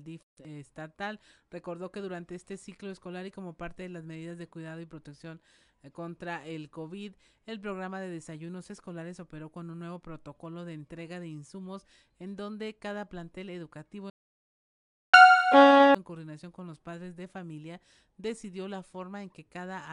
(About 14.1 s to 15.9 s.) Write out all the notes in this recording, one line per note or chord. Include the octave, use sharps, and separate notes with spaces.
F#5 F6
C#4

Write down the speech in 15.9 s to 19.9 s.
en coordinación con los padres de familia decidió la forma en que cada